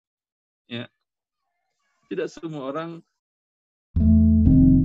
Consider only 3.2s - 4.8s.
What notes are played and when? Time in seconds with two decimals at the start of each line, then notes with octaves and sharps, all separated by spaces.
3.96 E2 A3
4.45 F1 A#1 D#3 C4